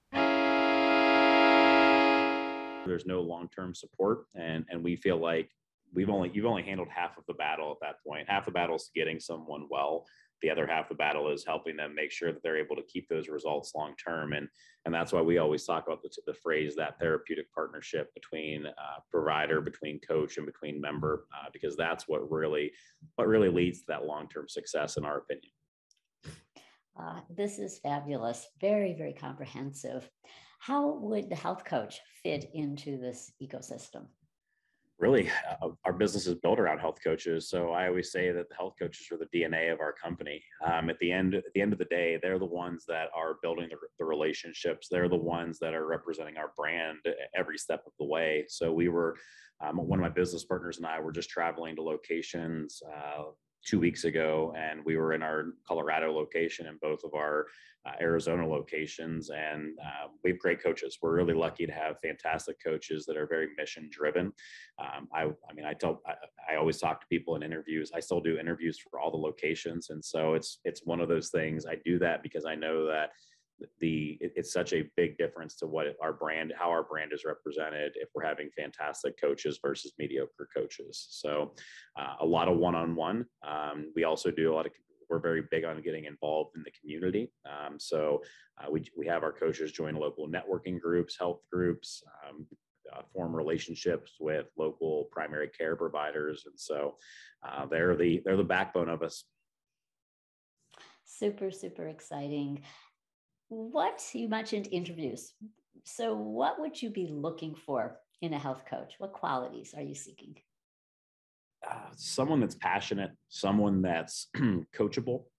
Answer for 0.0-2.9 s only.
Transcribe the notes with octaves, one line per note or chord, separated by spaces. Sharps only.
C#4 E4 G#4 A#4 E5 F5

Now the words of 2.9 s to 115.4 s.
There's no long term support. And, and we feel like we've only you've only handled half of the battle at that point. Half the battle is getting someone well, the other half of the battle is helping them make sure that they're able to keep those results long term and and that's why we always talk about the, the phrase that therapeutic partnership between uh, provider between coach and between member uh, because that's what really what really leads to that long term success in our opinion. Uh, this is fabulous. Very very comprehensive. How would the health coach fit into this ecosystem really uh, our business is built around health coaches. So i always say that the health coaches are the dna of our company. Um, at the end at the end of the day they're the ones that are building the, the, relationships. They're the ones that are representing our brand every step of the way. So we were um, one of my business partners and i were just traveling to locations uh, two weeks ago, and we were in our Colorado location and both of our uh, Arizona locations. And uh, we have great coaches. We're really lucky to have fantastic coaches that are very mission driven. Um, I, I mean, I tell, I, I, always talk to people in interviews. I still do interviews for all the locations, and so it's it's one of those things. I do that because I know that the it, it's such a big difference to what our brand how our brand is represented if we're having fantastic coaches versus mediocre coaches. So uh, a lot of one-on-one. Um, we also do a lot of we're very big on getting involved in the community. Um, so uh, we, we have our coaches join local networking groups health groups um, uh, form relationships with local primary care providers. And so uh, they're the they're the backbone of us. Super super exciting what you mentioned interviews. So, what would you be looking for in a health coach? What qualities are you seeking? Uh, someone that's passionate, someone that's coachable.